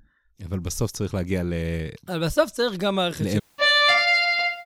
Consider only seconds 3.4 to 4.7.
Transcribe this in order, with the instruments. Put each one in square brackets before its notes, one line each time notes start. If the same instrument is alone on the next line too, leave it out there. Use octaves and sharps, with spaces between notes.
[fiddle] D5
F5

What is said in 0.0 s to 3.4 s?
אבל בסוף צריך להגיע ל... אבל בסוף צריך גם מערכת של שלום.